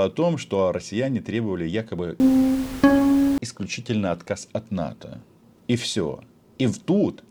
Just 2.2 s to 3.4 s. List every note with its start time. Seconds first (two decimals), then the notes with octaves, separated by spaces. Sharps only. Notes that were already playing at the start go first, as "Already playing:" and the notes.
Already playing: C4
2.84 C#4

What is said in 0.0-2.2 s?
о том, что россияне требовали якобы